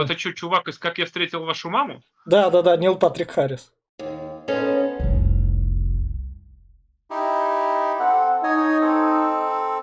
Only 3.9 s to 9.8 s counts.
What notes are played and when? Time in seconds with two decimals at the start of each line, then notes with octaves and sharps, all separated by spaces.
3.99 D#2
4.48 B3 C#4 D#4 A4 C5
5.00 F1 C2
7.11 D#4 E4 G4
8.00 C4 A4 F#5
8.44 D#4 C#5 D#5 G#5
8.81 C4 A4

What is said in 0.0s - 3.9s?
это что, чувак из «Как я встретил вашу маму»? Да, да, да, Нил Патрик Харрис.